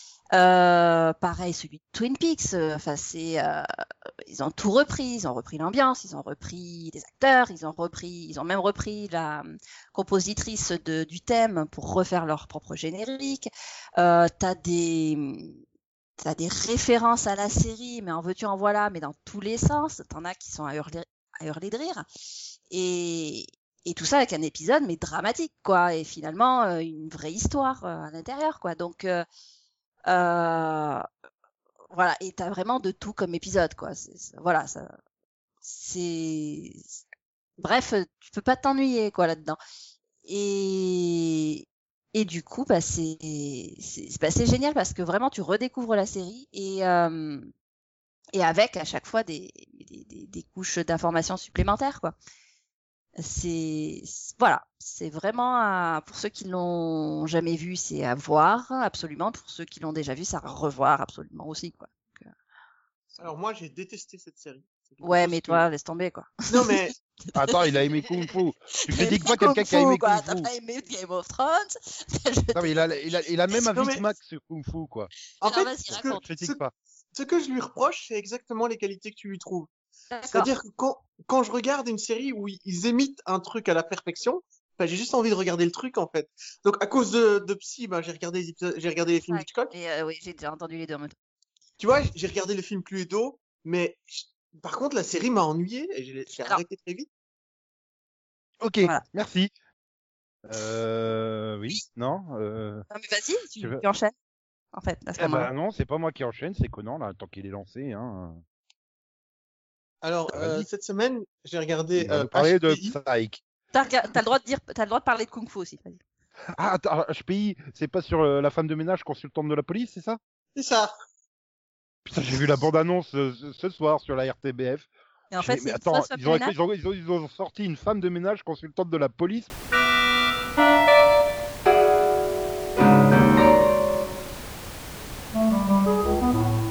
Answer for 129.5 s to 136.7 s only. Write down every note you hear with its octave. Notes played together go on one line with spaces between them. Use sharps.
B3 E5 D6 F6 F#6 A#6 D7
D4 E5 F5 A#5
D5
E4 F#4 G#4 D5 F5 F#5
G#2 C#3 D4 F#4 B4
D#2 G6
C#5 D5 A#5 C6
A3
G3
G3
G#4
C#2
B3
A2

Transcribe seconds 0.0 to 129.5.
euh, pareil celui de Twin Peaks euh, enfin c'est euh, ils ont tout repris. Ils ont repris l'ambiance ils ont repris les acteurs ils ont repris ils ont même repris la compositrice de, du thème pour refaire leur propre générique. Euh, t'as des t'as des références à la série mais en veux-tu en voilà mais dans tous les sens. T'en as qui sont à hurler à hurler de rire. Et et tout ça avec un épisode mais dramatique quoi. Et finalement une vraie histoire euh, à l'intérieur quoi. Donc euh, voilà et t'as vraiment de tout comme épisode quoi. Voilà ça c'est bref tu peux pas t'ennuyer quoi là dedans et et du coup bah c'est c'est bah, génial parce que vraiment tu redécouvres la série et euh, et avec à chaque fois des des, des, des couches d'informations supplémentaires quoi c'est voilà c'est vraiment à- pour ceux qui l'ont jamais vu c'est à voir absolument pour ceux qui l'ont déjà vu c'est à revoir absolument aussi quoi Alors moi, j'ai détesté cette série. Ouais mais que- toi laisse tomber quoi Non mais Attends, il a aimé Kung Fu. Tu T'as critiques pas quelqu'un qui a aimé quoi. Kung T'as Fu. pas aimé Game of Thrones? Non, mais il a, il a, il a même avis mais- Max sur Kung Fu, quoi. en Alors, fait, vas-y, ce que, pas. ce que je lui reproche, c'est exactement les qualités que tu lui trouves. C'est-à-dire que quand, quand je regarde une série où ils- émitent un truc à la perfection, bah, j'ai juste envie de regarder le truc en fait. Donc à cause de, de Psy, bah, j'ai regardé les épisodes, j'ai regardé les films Ouais. Hitchcock. Et euh, oui, j'ai déjà entendu les deux en même temps. Tu vois, j'ai regardé le film Cluedo, mais je- par contre la série m'a ennuyé et j'ai arrêté très vite. Ok, Voilà. merci. Euh, oui, non, euh, Non, mais vas-y, tu, tu enchaînes. En fait, à ce eh ben, non, c'est pas moi qui enchaîne, c'est Conan, là, tant qu'il est lancé, hein. Alors Ah, euh, cette semaine, j'ai regardé va euh, parler de HPI. Psych. T'as t'as le droit de dire, t'as le droit de parler de Kung Fu aussi. Vas-y. Ah, attends, HPI, c'est pas sur euh, la femme de ménage consultante de la police, c'est ça? C'est ça. Putain, j'ai vu la bande-annonce euh, ce, ce soir sur la RTBF. Et en fait, c'est mais attends, ils de ont, ménage. ils, ont, ils, ont, ils ont sorti une femme de ménage consultante de la police